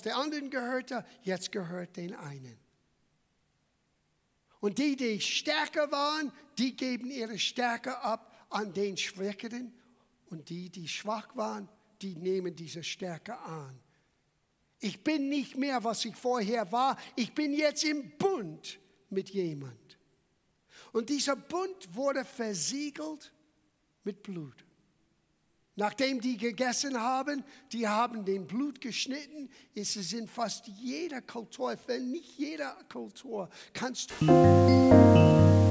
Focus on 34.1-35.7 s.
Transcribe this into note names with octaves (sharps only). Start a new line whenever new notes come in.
D#3
C4 F4
G2
C4
G2 A#3 D#4
D#3
G2